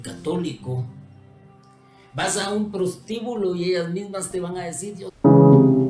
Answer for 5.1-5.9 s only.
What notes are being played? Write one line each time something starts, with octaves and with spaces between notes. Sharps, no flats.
C#3 E3 G#3
C3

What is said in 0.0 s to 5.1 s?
católico. Vas a un prostíbulo y ellas mismas te van a decir, yo